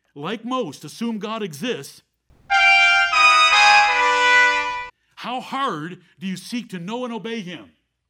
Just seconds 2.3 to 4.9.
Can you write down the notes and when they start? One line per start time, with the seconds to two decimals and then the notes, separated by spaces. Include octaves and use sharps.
2.52 F5 G5
3.13 E4 F#4 D#6
3.52 A3 D4 C5 G#5 D#6
3.90 D4 B4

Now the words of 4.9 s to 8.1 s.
how hard do you seek to know and obey him?